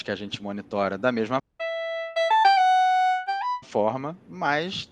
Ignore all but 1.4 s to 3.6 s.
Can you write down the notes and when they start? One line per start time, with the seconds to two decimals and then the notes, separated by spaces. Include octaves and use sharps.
1.60 E5
2.16 E5
2.31 A5
2.44 G5
2.57 F#5
3.28 G5
3.42 B5